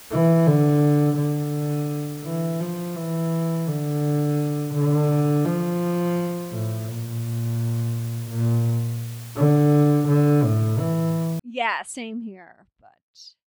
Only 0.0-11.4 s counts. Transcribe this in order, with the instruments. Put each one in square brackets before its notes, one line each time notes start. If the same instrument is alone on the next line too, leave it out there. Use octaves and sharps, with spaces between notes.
[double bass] E3
D3
D3
E3
F3
E3
D3
D3
F3
A2
A#2
A#2
D3
D3
A2
E3